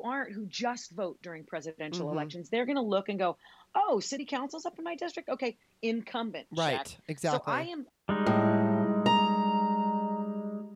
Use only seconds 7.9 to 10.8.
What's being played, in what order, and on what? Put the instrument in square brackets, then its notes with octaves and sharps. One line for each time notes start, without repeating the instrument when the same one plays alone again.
[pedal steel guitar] G3 G#3 D#4
[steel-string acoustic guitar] A2
A#5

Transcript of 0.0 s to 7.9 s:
aren't who just vote during presidential Mhm. elections they're going to look and go oh city council's up in my district okay incumbent Right, check. exactly. so i am